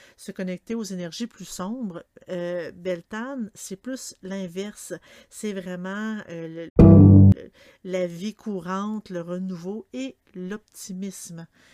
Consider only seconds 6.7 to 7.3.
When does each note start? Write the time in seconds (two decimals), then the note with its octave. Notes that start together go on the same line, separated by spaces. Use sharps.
6.79 G2 E3
6.95 D3
7.10 D3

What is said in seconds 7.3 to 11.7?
la vie courante, le renouveau et l'optimisme.